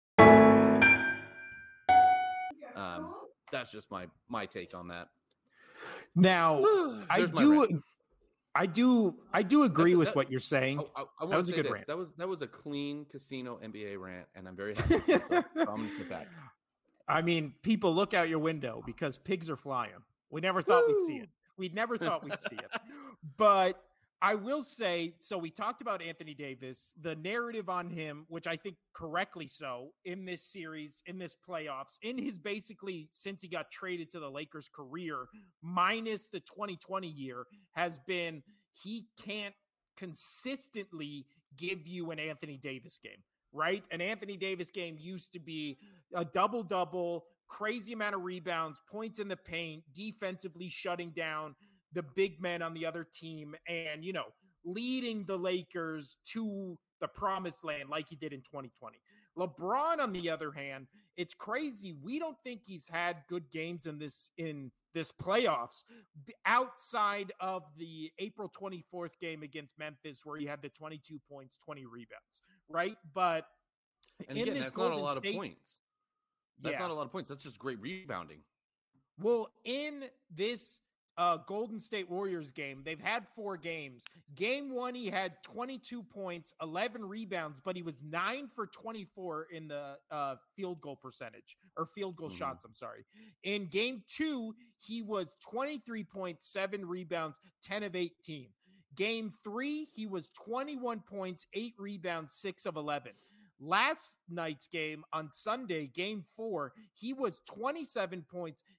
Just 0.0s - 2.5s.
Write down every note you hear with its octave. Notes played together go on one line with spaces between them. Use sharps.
G#1 A3 E4 G#5 C#6 B6
G6 D7
F#5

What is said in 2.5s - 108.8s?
Um, that's just my my take on that. Now, I do, I do, I do agree with that, what you're saying. I, I, that was a good this. rant. That was that was a clean casino NBA rant, and I'm very happy. so I'm gonna sit back. I mean, people look out your window because pigs are flying. We never thought Woo! we'd see it. We never thought we'd see it, but I will say so. We talked about Anthony Davis, the narrative on him, which I think correctly so in this series, in this playoffs, in his basically since he got traded to the Lakers career, minus the 2020 year, has been he can't consistently give you an Anthony Davis game, right? An Anthony Davis game used to be a double double, crazy amount of rebounds, points in the paint, defensively shutting down the big men on the other team and, you know, leading the Lakers to the promised land like he did in 2020. LeBron on the other hand, it's crazy. We don't think he's had good games in this in this playoffs outside of the April 24th game against Memphis where he had the 22 points, 20 rebounds, right? But and again, that's Golden not a lot State, of points. That's yeah. not a lot of points. That's just great rebounding. Well, in this uh, Golden State Warriors game. They've had four games. Game one, he had 22 points, 11 rebounds, but he was nine for 24 in the uh, field goal percentage or field goal mm-hmm. shots. I'm sorry. In game two, he was 23.7 rebounds, 10 of 18. Game three, he was 21 points, eight rebounds, six of 11. Last night's game on Sunday, game four, he was 27 points,